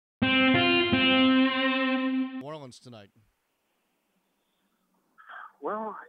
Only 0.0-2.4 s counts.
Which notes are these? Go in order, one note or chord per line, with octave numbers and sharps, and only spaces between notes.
C4
F4
C4